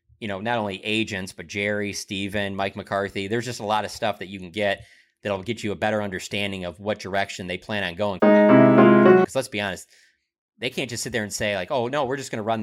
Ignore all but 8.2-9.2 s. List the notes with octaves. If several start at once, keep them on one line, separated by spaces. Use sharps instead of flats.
G#3 D#4
C3 E4
G#3 F4
F#3 F#4